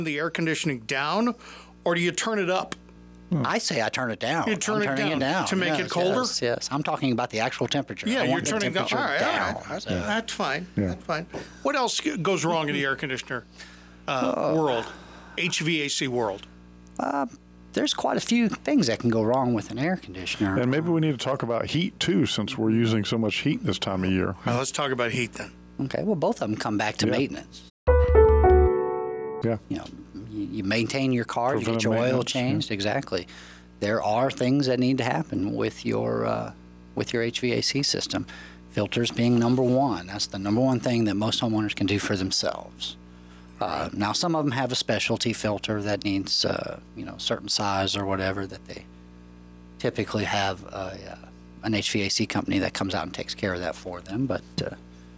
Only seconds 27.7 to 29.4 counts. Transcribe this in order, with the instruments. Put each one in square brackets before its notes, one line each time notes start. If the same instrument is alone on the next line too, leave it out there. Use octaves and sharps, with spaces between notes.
[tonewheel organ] D2 [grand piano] B4
[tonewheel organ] D2
[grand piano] A4
[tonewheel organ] D2
[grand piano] F#4
[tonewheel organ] D2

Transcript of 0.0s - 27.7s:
the air conditioning down, or do you turn it up? Hmm. I say I turn it down. You turn I'm it turning down it down to make it colder? Yes, yes. I'm talking about the actual temperature. Yeah, I you're turning the turning down. All temperature right, down. all right. So- That's fine. Yeah. That's fine. What else goes wrong in the air conditioner uh, uh world? HVAC world. Uh, there's quite a few things that can go wrong with an air conditioner. And maybe we need to talk about heat too, since we're using so much heat this time of year. Well, let's talk about heat then. Okay, well, both of them come back to Yeah. maintenance.